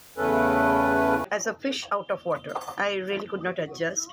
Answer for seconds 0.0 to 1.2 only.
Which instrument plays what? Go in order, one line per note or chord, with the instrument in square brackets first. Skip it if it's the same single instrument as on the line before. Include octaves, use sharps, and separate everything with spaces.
[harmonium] E2 C#3 A3 C#4 A4 B4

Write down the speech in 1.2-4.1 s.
as a fish out of water. I really could not adjust.